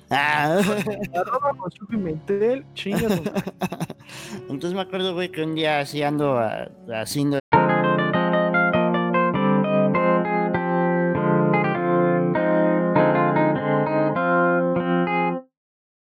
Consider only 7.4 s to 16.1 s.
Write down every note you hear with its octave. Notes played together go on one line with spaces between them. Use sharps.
D3 F3 G#3 C4 A#4
G#4
C5
D5
F3 G#3 C4 D#5
D#5
F5
F3 A#3 D#5
D5
C5
D3 G3 C4 D5
D#5
F3 G#3 C4 C5
G#4
F3 C4 G4
D3 F3 G#3
G#4
G4
D3 F3 C4 F4
F3 G#3 C4 D#4
D3 F3 G#3 C4 D#4
F4
D#4
D3 G#3 C4
D#4
F3 C4 F4
F3 C4
G#4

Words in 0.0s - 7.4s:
Ah. Josué Pimentel, Entonces me acuerdo, güey, que un día así ando haciendo